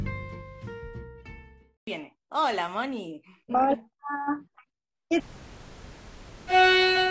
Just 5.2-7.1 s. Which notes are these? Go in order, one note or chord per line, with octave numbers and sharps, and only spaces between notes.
F#4 F#5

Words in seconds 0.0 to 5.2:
Viene. Hola, Moni. Hola. ¿Qué